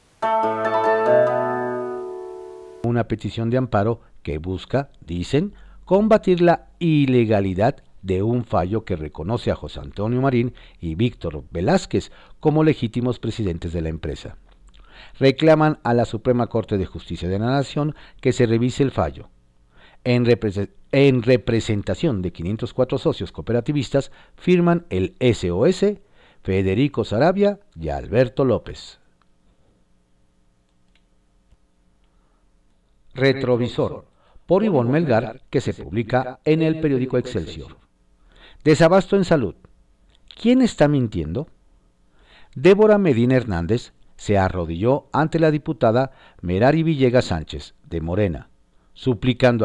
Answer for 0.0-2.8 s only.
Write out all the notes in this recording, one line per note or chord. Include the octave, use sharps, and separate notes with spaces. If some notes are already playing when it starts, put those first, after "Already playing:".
A3 E5
A2
A3 A5
B5
A2 A5
B2
B3